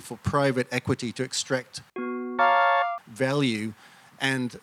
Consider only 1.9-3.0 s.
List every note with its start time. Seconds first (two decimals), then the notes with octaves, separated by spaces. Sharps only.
1.96 B3 F#4
2.39 C#5 F5 A5 A#5 D6 F6
2.81 D6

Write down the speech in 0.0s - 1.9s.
for private equity to extract